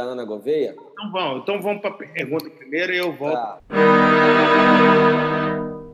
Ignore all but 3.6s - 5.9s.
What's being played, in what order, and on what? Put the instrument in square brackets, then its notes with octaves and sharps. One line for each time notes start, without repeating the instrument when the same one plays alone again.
[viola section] D#3 G3 B3 D#4 E4